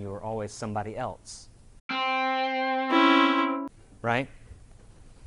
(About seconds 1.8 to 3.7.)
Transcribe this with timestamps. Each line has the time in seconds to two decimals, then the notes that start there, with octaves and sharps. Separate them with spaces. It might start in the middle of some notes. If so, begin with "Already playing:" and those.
1.91 C4
2.91 C#4 E4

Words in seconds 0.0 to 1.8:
You were always somebody else,